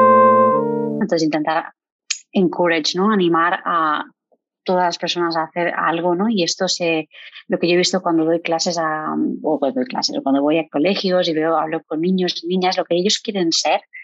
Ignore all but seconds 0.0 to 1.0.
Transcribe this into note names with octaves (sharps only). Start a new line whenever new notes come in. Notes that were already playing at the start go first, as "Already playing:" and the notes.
Already playing: A#2 A3 C5
D3 A3 A#4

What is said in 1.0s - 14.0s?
Entonces, intentar encourage, ¿no? Animar a todas las personas a hacer algo, ¿no? Y esto se, lo que yo he visto cuando doy clases a, o cuando doy clases, cuando voy a colegios y veo, hablo con niños y niñas, lo que ellos quieren ser